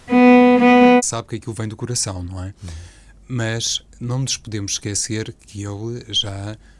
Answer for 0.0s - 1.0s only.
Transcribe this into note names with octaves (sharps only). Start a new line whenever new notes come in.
B3
B3